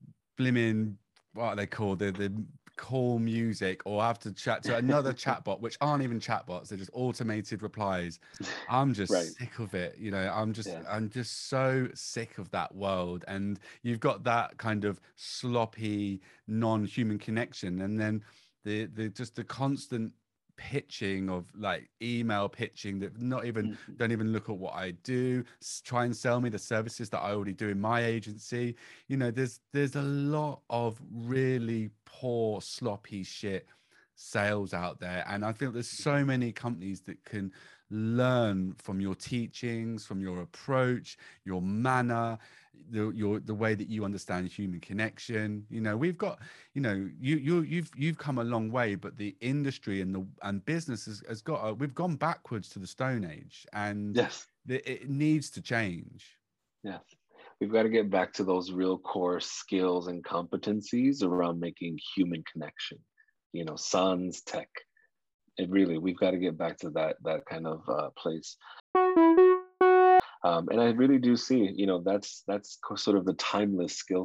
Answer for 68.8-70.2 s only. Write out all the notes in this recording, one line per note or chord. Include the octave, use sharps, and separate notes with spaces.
F#4
E4
F#4
F#4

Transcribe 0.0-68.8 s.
blimmin', what are they called? The, the call music, or I have to chat to another chatbot, which aren't even chatbots, they're just automated replies. I'm just right. sick of it. You know, I'm just, yeah. I'm just so sick of that world. And you've got that kind of sloppy, non human connection. And then, the the just the constant pitching of like email pitching that not even mm-hmm. don't even look at what I do try and sell me the services that I already do in my agency you know there's there's a lot of really poor sloppy shit sales out there. And I feel there's so many companies that can learn from your teachings, from your approach, your manner, the your the way that you understand human connection. You know, we've got, you know, you you you've you've come a long way, but the industry and the and business has, has got a, we've gone backwards to the Stone Age, and yes, it needs to change. Yes we've got to get back to those real core skills and competencies around making human connection you know sans tech it really we've got to get back to that that kind of uh, place.